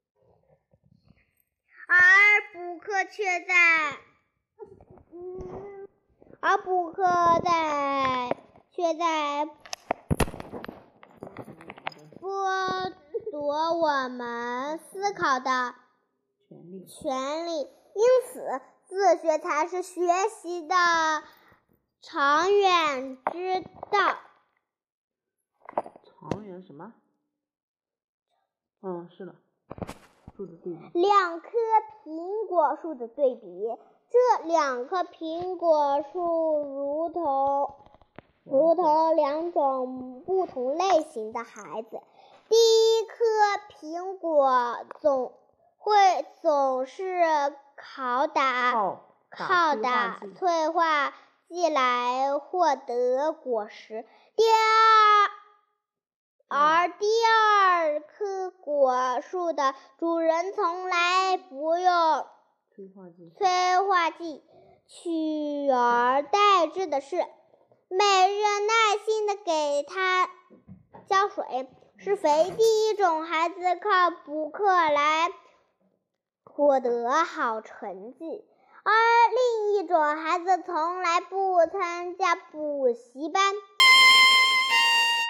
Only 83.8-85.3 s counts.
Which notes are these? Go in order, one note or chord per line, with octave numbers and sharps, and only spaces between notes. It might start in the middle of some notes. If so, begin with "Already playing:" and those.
Already playing: C6
A#5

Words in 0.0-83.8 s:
而补课却在，而补课在却在剥夺我们思考的权利。权利，因此自学才是学习的长远之道。长远什么？嗯，是的，数字对比。两棵苹果树的对比，这两棵苹果树如同如同两种不同类型的孩子。第一颗苹果总会总是拷打靠靠打打催化剂催化剂来获得果实。第二，而第二棵果树的主人从来不用催化剂催化剂，取而代之的是每日耐心的给它浇水、施肥。第一种孩子靠补课来获得好成绩，而另一种孩子从来不参加补习班，